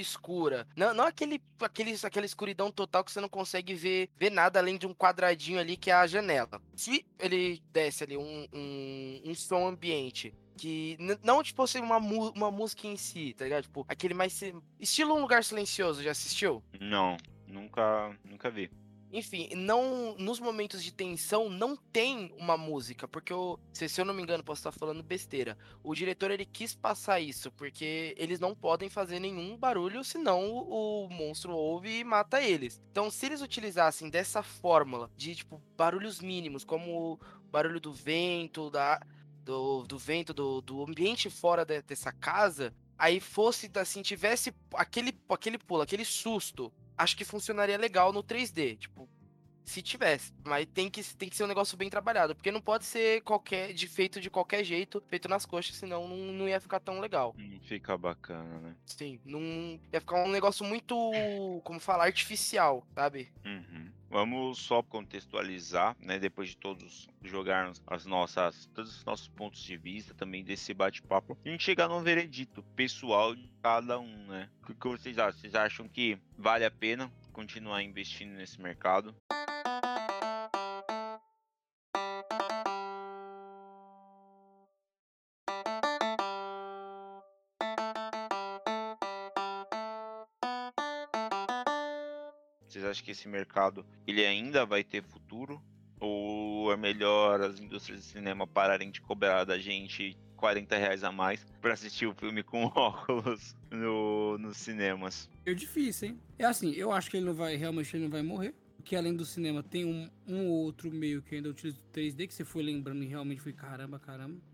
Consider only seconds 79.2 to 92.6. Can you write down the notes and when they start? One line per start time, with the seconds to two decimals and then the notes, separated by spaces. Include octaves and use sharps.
79.31 D4
79.48 D4
79.65 B3
79.83 B3
79.96 A3
80.09 G3
80.22 A3
80.54 G3
80.89 A3
81.95 G3
82.31 A3
82.40 G3
82.49 A3
82.66 G3
85.48 G3
85.66 A3
85.83 D4
86.01 A3
86.19 G3
87.61 A3
87.78 A3
87.95 A3
88.13 A3
88.31 G3
88.66 A3
89.02 G3
89.36 G3
89.72 A3
90.43 B3
90.78 D4
91.14 A3
91.31 G3
91.49 B3
91.67 D4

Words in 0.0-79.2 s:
escura. Não, não aquele, aquele, aquela escuridão total que você não consegue ver, ver nada além de um quadradinho ali que é a janela. Se ele desse ali um, um, um som ambiente que não, tipo, assim, uma, uma música em si, tá ligado? Tipo, aquele mais. Estilo Um Lugar Silencioso, já assistiu? não, nunca, nunca vi. Enfim, não. Nos momentos de tensão, não tem uma música, porque eu. Se, se eu não me engano, posso estar falando besteira. O diretor ele quis passar isso, porque eles não podem fazer nenhum barulho, senão o, o monstro ouve e mata eles. Então, se eles utilizassem dessa fórmula de, tipo, barulhos mínimos, como o barulho do vento, da, do, do vento, do, do ambiente fora de- dessa casa, aí fosse assim, tivesse aquele, aquele pulo, aquele susto, acho que funcionaria legal no 3D, tipo, se tivesse, mas tem que, tem que ser um negócio bem trabalhado, porque não pode ser qualquer de feito de qualquer jeito, feito nas coxas, senão não, não ia ficar tão legal. Não fica bacana, né? Sim, não ia ficar um negócio muito, como falar, artificial, sabe? Uhum. Vamos só contextualizar, né? Depois de todos jogarmos as nossas, todos os nossos pontos de vista também desse bate-papo, a gente chegar num veredito pessoal de cada um, né? O que, que vocês acham? Vocês acham que vale a pena continuar investindo nesse mercado?